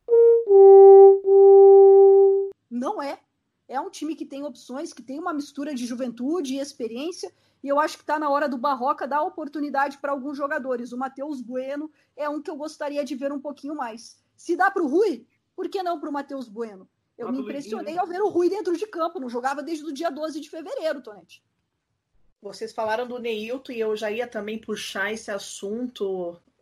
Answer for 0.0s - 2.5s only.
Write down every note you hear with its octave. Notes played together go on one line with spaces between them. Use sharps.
A#4
G4
G4